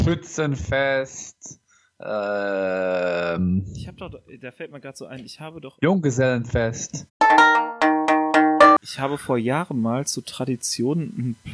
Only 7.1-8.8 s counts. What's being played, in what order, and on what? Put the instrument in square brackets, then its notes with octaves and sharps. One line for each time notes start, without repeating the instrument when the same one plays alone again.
[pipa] A4
D#3
A#4
A#3
D#3
D#3
D#3
D#3 D5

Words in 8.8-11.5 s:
ich habe vor Jahren mal zur Tradition